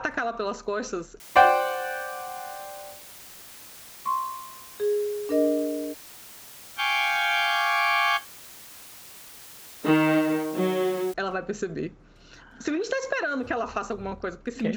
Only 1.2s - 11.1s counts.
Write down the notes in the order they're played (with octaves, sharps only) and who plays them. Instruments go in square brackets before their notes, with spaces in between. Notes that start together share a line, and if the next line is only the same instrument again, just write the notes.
[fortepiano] C5 D5 F#5 G5
[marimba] C6 C#6
G#4
D4 A#4 D#5
[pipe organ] F5 G5 G#5 C#6 D6 G6
[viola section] D#3
F#3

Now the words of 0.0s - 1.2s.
atacá-la pelas costas,